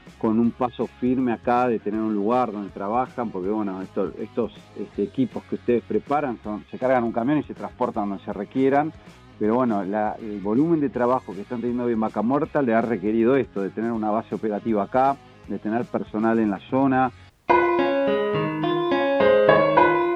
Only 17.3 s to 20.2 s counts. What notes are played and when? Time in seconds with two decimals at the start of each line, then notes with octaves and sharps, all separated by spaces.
17.50 F4 B4
17.79 C#4
18.07 G#3
18.35 D#3
18.64 F4
18.92 C#4
19.20 G#3 C5
19.48 D#3 C#5
19.77 F4 B4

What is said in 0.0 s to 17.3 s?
con un paso firme acá de tener un lugar donde trabajan, porque bueno, estos, estos equipos que ustedes preparan son, se cargan un camión y se transportan donde se requieran, pero bueno, la- el volumen de trabajo que están teniendo hoy en Vaca Muerta le ha requerido esto, de tener una base operativa acá, de tener personal en la zona.